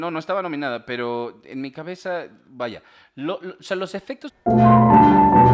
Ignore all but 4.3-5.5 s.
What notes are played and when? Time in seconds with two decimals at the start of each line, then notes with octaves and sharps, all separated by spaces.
4.46 B2 A3 F5
4.64 C6
4.76 B5
4.89 D3 G3 A5
5.12 A5
5.32 B2 G3 A5